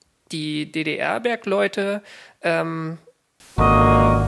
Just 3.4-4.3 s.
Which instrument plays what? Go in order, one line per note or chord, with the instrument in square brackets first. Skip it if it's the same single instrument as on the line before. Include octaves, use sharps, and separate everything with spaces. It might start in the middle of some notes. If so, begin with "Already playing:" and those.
[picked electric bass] G#1 [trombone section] C#2 D3 A#3 [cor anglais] F#4 [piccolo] D#5